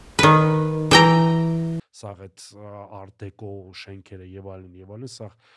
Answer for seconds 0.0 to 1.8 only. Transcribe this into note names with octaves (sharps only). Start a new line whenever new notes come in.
D#3 B4
E3 G5 A#5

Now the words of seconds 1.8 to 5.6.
սաղ այդ արտեկո շենքերը եւ այլն եւ այլն սաղ